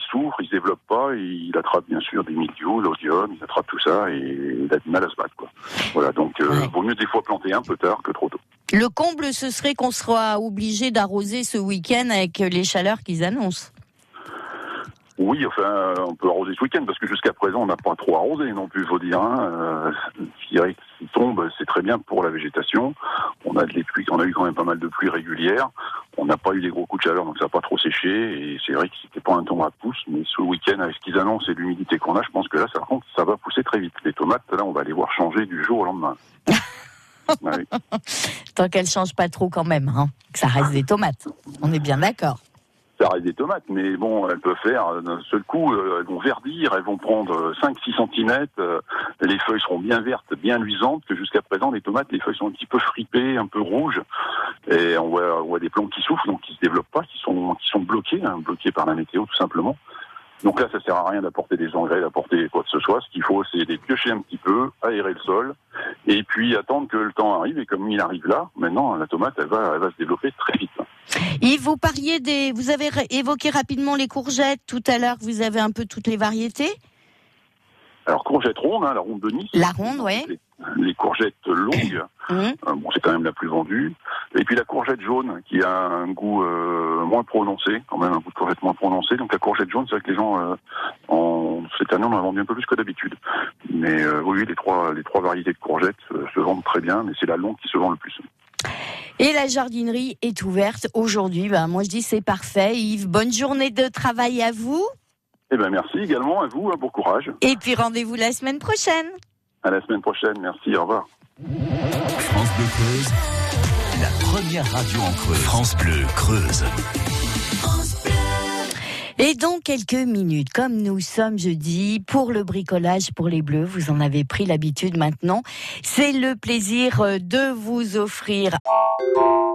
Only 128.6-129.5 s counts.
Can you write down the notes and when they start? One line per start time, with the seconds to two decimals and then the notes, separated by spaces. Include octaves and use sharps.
128.65 E5 G5 A5 A#5 C#6
128.99 F#4 G4 C5
129.15 F4 E5 G#5 A#5 C6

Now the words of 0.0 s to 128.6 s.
souffre, il se développe pas, et il attrape bien sûr des mildious, l'odium, il attrape tout ça, et il a du mal à se battre, quoi. Voilà, donc, euh, vaut mieux des fois planter un peu tard que trop tôt. Le comble, ce serait qu'on sera obligé d'arroser ce week-end avec les chaleurs qu'ils annoncent. Oui, enfin, euh, on peut arroser ce week-end, parce que jusqu'à présent, on n'a pas trop arrosé non plus, faut dire. Hein. Euh, je dirais tombe, c'est très bien pour la végétation. On a pluies, on a eu quand même pas mal de pluies régulières. On n'a pas eu des gros coups de chaleur, donc ça n'a pas trop séché. Et c'est vrai que c'était pas un temps à pousse, mais ce week-end, avec ce qu'ils annoncent et l'humidité qu'on a, je pense que là, ça, par contre, ça va pousser très vite. Les tomates, là, on va les voir changer du jour au lendemain. Oui. Tant qu'elles changent pas trop quand même, hein. que ça reste des tomates. On est bien d'accord. Des tomates, mais bon, elles peuvent faire euh, d'un seul coup, euh, elles vont verdir, elles vont prendre 5-6 cm, les feuilles seront bien vertes, bien luisantes, que jusqu'à présent, les tomates, les feuilles sont un petit peu fripées, un peu rouges, et on voit, on voit des plants qui souffrent, donc qui se développent pas, qui sont, qui sont bloqués, hein, bloqués par la météo tout simplement. Donc là, ça sert à rien d'apporter des engrais, d'apporter quoi que ce soit. Ce qu'il faut, c'est les piocher un petit peu, aérer le sol, et puis attendre que le temps arrive. Et comme il arrive là, maintenant, la tomate, elle va, elle va se développer très vite. Yves, vous parliez des, vous avez évoqué rapidement les courgettes tout à l'heure. Vous avez un peu toutes les variétés. Alors courgette ronde, hein, la ronde de Nice. La ronde, ouais. Les, les courgettes longues, euh, bon, c'est quand même la plus vendue. Et puis la courgette jaune, qui a un goût euh, moins prononcé, quand même un goût de courgette moins prononcé. Donc la courgette jaune, c'est vrai que les gens, euh, en, cette année, on en a vendu un peu plus que d'habitude. Mais euh, oui, les trois, les trois variétés de courgettes euh, se vendent très bien, mais c'est la longue qui se vend le plus. Et la jardinerie est ouverte aujourd'hui. Ben, moi, je dis c'est parfait. Yves, bonne journée de travail à vous. Eh ben merci également à vous, hein, bon courage. Et puis rendez-vous la semaine prochaine. À la semaine prochaine, merci, au revoir. France Bleu Creuse, la première radio en Creuse. France Bleu Creuse. Et dans quelques minutes, comme nous sommes jeudi, pour le bricolage pour les bleus, vous en avez pris l'habitude maintenant, c'est le plaisir euh, de vous offrir